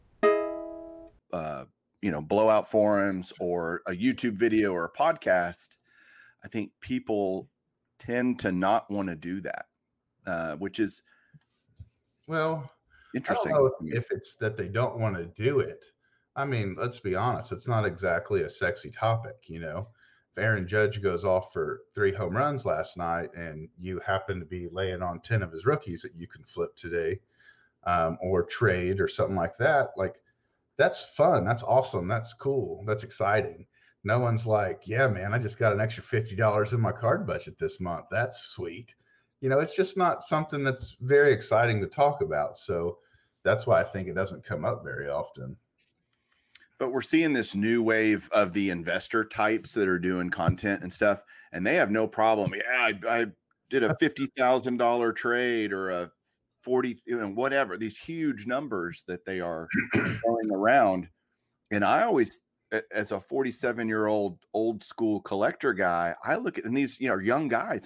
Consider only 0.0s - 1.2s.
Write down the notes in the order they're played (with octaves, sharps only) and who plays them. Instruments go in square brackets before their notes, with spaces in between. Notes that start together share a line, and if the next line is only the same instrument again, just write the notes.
[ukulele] E4 G#4 D#5